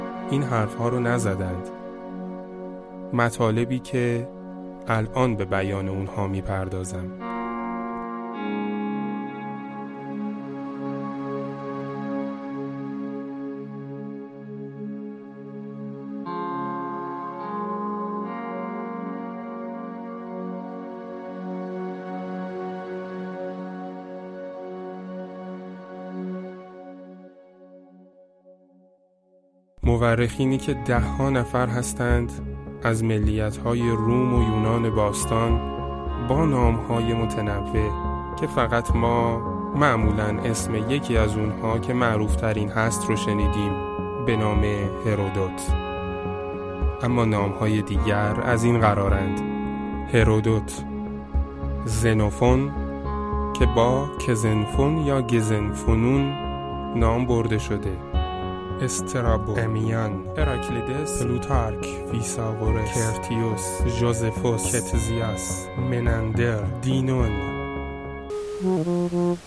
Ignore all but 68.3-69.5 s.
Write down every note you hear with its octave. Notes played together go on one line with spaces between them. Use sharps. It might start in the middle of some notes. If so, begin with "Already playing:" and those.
Already playing: G#4
F#3
D#3
F3
F3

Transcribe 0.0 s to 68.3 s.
این حرفها رو نزدند. مطالبی که الان به بیان اونها می‌پردازم. مورخینی که ده ها نفر هستند از ملیت های روم و یونان باستان با نام های متنوع که فقط ما معمولا اسم یکی از اونها که معروفترین هست رو شنیدیم به نام هرودوت. اما نام های دیگر از این قرارند. هرودوت زنوفون که با کزنفون یا گزنفونون نام برده شده. استرابو امیان اراکلیدس پلوتارک فیساغورس کرتیوس ژوزفوس کتزیاس منندر دینون.